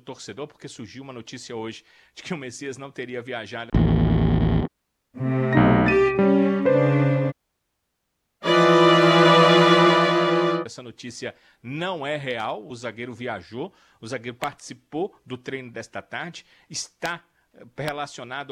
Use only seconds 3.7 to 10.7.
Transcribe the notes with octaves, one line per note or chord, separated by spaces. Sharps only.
A1 D#2
C3 A3
B1 D#4 A#6
G4 A6 D#7
G3 C#4
C#3 D4 B4 C5
E3 F3 F4 B4 D5 D#5